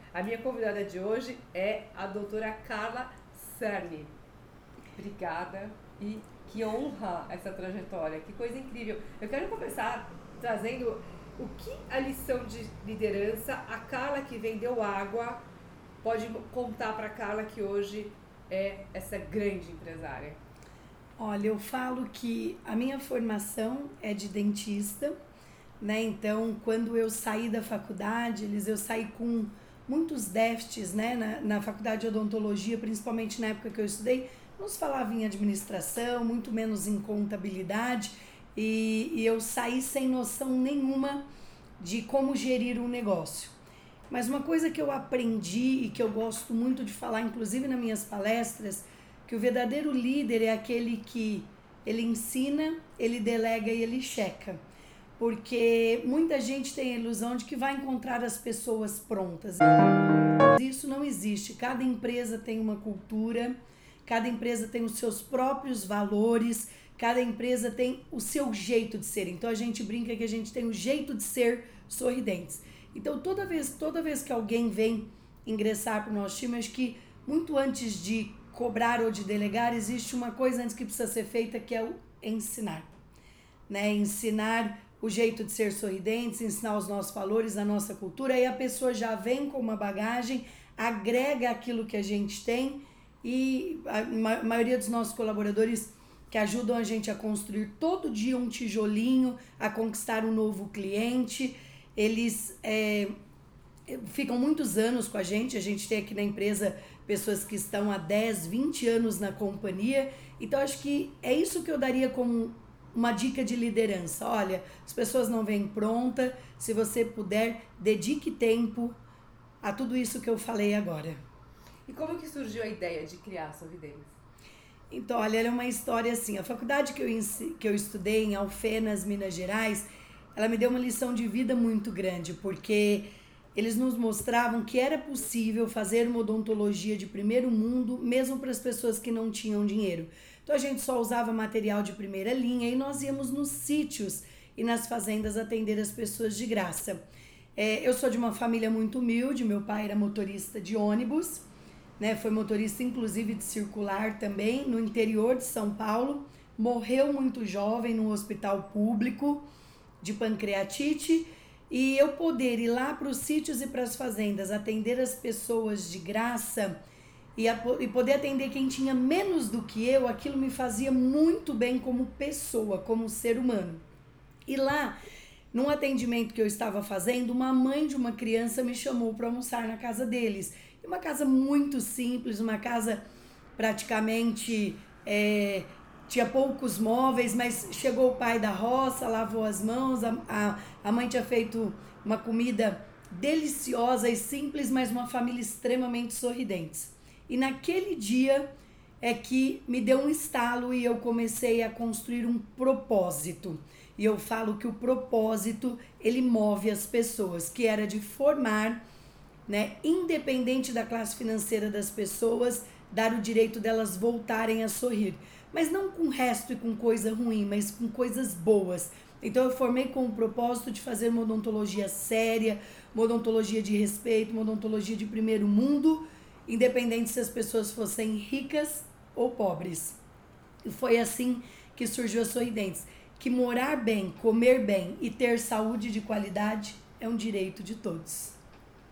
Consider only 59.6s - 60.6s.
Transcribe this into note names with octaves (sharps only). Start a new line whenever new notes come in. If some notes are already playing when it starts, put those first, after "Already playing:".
Already playing: D#3 E3 F5
G3
D#3
A#2 C#5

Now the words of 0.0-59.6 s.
A minha convidada de hoje é a doutora Carla Cerny. Obrigada e que honra essa trajetória, que coisa incrível. Eu quero começar trazendo o que a lição de liderança, a Carla que vendeu água, pode contar para a Carla que hoje é essa grande empresária. Olha, eu falo que a minha formação é de dentista, né? Então, quando eu saí da faculdade, eles eu saí com muitos déficits, né? Na, na faculdade de odontologia, principalmente na época que eu estudei, não se falava em administração, muito menos em contabilidade, e, e eu saí sem noção nenhuma de como gerir um negócio. Mas uma coisa que eu aprendi e que eu gosto muito de falar, inclusive nas minhas palestras, que o verdadeiro líder é aquele que ele ensina, ele delega e ele checa. Porque muita gente tem a ilusão de que vai encontrar as pessoas prontas.